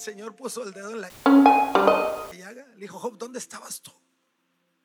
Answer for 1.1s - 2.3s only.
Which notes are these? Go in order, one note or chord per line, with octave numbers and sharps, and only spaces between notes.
C#4
G#5
G3
D#5